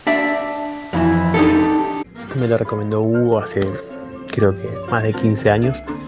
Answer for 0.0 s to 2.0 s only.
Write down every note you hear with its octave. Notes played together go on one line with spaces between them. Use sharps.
D4 D5 E5
F2 E3 E4
D4 D#4 G4 A4